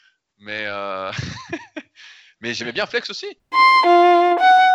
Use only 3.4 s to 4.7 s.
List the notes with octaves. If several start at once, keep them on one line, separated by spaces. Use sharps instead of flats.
C6
F4
F#5